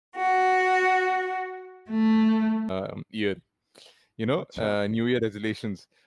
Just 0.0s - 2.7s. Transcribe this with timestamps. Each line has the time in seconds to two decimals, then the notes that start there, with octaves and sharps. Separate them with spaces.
0.15 F#4
1.90 A3